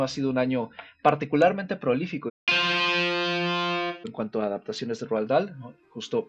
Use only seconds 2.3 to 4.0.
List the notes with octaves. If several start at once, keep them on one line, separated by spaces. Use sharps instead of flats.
F4 C5